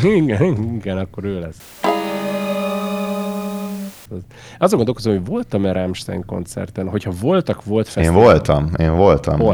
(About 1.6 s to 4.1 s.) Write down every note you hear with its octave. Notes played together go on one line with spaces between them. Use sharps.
G3 G#3 E4 G#4 D5 F5 A#5 D#6